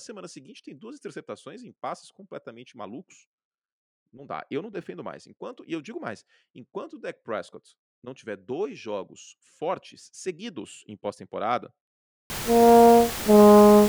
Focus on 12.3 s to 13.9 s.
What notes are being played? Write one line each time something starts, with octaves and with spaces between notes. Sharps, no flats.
A#3
G#3